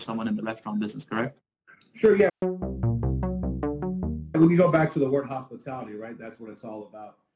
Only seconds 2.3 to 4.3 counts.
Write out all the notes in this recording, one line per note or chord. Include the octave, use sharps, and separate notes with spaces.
F#3
C2
A#2
C2
F#3
C2
D3
F#3
D#2